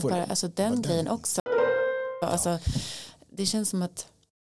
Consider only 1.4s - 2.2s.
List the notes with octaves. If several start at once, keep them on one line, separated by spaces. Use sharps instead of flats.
B4
A#4
C5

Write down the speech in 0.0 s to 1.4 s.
Får- bara, alltså den grejen också.